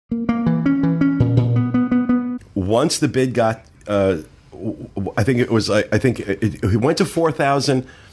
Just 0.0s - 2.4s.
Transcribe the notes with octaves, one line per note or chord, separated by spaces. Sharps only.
A#3
A#3
E3
C#4
E3
C#4
A#2
A#2
B3
B3
B3
B3